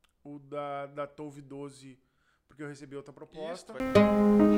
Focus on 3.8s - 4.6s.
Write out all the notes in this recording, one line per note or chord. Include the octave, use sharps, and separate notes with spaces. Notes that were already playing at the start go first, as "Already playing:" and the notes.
Already playing: C4
G#3
D#4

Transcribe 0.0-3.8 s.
o da, da Tove 12 porque eu recebi outra proposta.